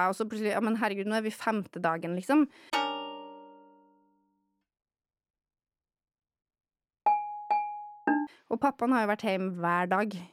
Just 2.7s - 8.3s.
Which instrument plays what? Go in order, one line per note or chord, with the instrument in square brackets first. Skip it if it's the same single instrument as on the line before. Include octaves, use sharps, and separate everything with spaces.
[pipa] G3 C#4 D4 A#4
[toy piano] G#5
G#5
D4 D#4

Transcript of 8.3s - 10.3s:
Og pappaen har jo vært hjemme hver dag.